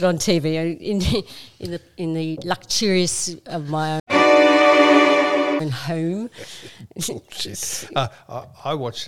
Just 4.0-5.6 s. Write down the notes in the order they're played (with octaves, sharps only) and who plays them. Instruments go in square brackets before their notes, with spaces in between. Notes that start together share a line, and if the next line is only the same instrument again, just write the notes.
[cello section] D4 D#4 F#4 G#4 B4 D5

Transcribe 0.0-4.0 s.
on TV I- in in the in the luxurious of my